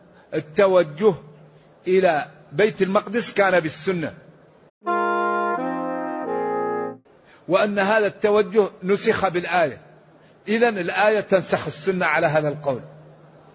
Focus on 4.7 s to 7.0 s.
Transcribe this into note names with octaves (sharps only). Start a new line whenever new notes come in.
G#3 F4 A#4
F3 C4 D#4
A#2 F3 C4 G#4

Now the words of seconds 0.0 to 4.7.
التوجه إلى بيت المقدس كان بالسنة.